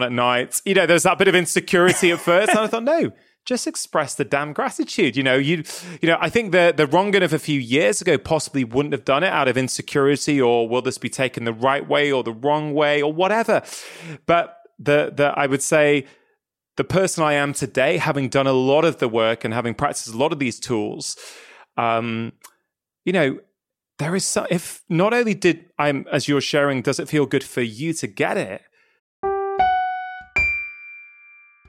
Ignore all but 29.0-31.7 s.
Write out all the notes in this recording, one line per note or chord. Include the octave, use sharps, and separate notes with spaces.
G4
F#5
D7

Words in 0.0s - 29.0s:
at night. You know, there's that bit of insecurity at first. and I thought, no, just express the damn gratitude. You know, you, you know, I think the, the Rangan of a few years ago possibly wouldn't have done it out of insecurity or will this be taken the right way or the wrong way or whatever. But the, the, I would say, the person I am today, having done a lot of the work and having practiced a lot of these tools, um, you know, there is some, if not only did I'm, as you're sharing, does it feel good for you to get it?